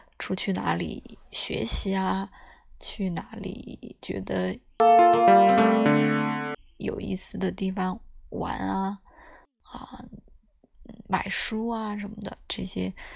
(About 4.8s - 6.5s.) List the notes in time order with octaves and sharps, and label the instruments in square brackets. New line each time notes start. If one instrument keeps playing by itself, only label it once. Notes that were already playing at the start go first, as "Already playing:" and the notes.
Already playing: [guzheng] A#3 [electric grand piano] A4
[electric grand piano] F4
[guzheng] A#3
[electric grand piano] G3
[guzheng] C4
[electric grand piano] A3 [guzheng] D4
[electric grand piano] D3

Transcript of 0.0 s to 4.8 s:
出去哪里学习啊，去哪里觉得